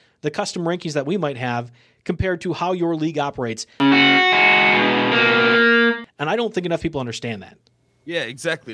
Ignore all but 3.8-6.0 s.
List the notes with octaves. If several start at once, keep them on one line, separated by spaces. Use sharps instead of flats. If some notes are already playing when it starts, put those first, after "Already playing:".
Already playing: C#3
F#4
G#3
B2
A#3